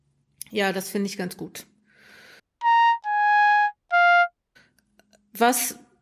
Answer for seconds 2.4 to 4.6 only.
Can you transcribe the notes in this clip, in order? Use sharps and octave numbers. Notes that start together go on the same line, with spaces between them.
A#5
G#5
F5